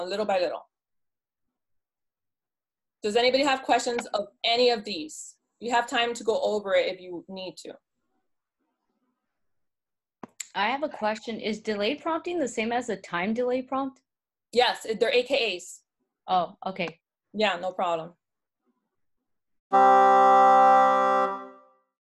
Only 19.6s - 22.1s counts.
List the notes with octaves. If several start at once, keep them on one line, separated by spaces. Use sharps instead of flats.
G3 C4 G4